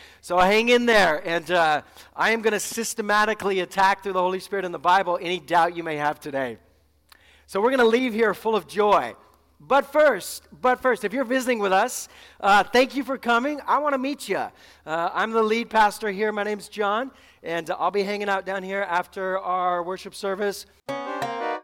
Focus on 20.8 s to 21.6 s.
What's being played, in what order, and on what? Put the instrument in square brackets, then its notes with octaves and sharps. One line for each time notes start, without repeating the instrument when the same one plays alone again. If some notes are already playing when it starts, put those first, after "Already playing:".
[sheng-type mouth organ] B3 [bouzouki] C#4
[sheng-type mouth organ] D4 G4 C5
[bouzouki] A#3 [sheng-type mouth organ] C4
[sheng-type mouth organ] D#4 F#4 B4 D5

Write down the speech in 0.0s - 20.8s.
So hang in there, and uh, I am going to systematically attack through the Holy Spirit in the Bible any doubt you may have today. So we're going to leave here full of joy. But first, but first, if you're visiting with us, uh, thank you for coming. I want to meet you. Uh, I'm the lead pastor here. My name's John, and I'll be hanging out down here after our worship service.